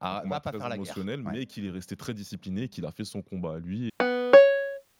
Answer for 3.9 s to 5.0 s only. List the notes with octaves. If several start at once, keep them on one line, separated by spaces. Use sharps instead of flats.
B3
C#5